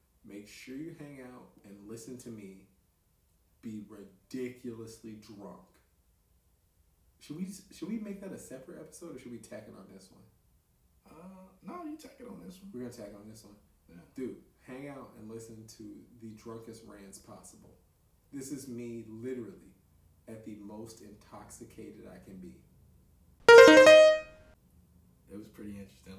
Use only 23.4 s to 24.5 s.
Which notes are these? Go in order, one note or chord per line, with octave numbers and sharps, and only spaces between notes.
A#4
C5
D#4
C5
D#5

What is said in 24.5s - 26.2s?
It was pretty interesting.